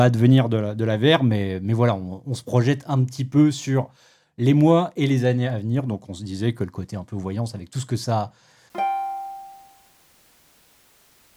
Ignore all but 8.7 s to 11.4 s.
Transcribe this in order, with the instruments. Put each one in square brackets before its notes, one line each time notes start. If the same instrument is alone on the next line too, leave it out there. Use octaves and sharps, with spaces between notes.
[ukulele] F4 G5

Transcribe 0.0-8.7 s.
advenir de la, de la VR, mais, mais voilà, on, on se projette un petit peu sur les mois et les années à venir. Donc on se disait que le côté un peu voyance, avec tout ce que ça